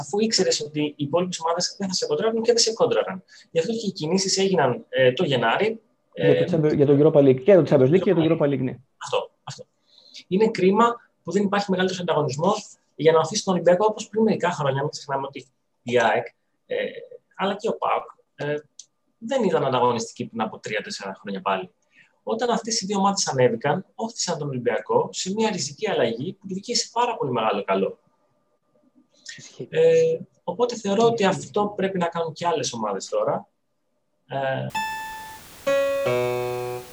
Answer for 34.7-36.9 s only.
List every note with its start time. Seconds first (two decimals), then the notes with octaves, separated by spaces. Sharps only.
34.75 A5
35.67 C#4
36.06 B2